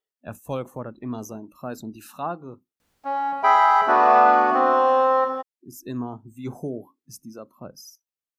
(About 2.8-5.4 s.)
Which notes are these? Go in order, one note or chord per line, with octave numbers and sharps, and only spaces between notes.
C#4
G#4 E5 G5 B5
A3 B3 D4 F#4
C4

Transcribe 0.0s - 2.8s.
Erfolg fordert immer seinen Preis. Und die Frage